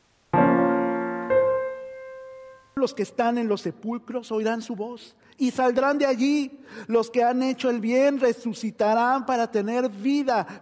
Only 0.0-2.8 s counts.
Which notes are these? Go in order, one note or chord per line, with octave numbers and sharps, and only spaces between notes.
F3 A#3 C#4
C5